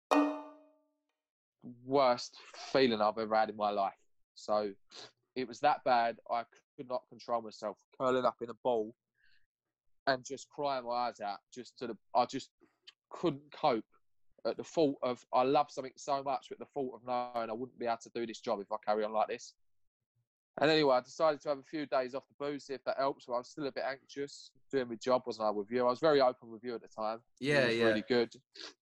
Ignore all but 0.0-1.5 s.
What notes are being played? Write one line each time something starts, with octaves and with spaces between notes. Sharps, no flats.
D4 D#5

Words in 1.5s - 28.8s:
worst feeling I've ever had in my life. So it was that bad. I could not control myself, curling up in a ball and just crying my eyes out. Just to the, I just couldn't cope at the thought of I love something so much, but the thought of knowing I wouldn't be able to do this job if I carry on like this. And anyway, I decided to have a few days off the booze, see if that helps. But I was still a bit anxious doing my job, wasn't I, with you? I was very open with you at the time. yeah. Yeah. really good.